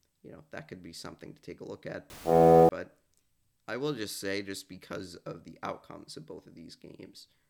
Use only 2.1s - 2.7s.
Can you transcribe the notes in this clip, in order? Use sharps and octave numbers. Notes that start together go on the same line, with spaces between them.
E2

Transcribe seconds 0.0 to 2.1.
you know, that could be something to take a look at.